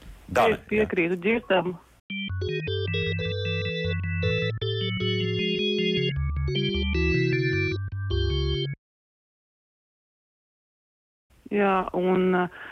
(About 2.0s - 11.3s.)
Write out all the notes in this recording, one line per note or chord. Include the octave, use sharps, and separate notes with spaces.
G3
F#2
F#4 G#4
D#3
G2 G4 A4
E3
G#4 A#4
G2
A4 B4
G2
E3
E3
F#2
E3
A2 A4 B4
A2
A2 G4 A4
F#3
A2 F#4 G#4
F3
G#3
G#3
F3
C#3
D2
C#3
F#4
G3 F4 G4
D2
E3 E4 F#4
C3
D3
G2
G2
G2
C#2 F4 G4
C#3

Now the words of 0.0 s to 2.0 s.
Dane, es piekrītu dzirdam.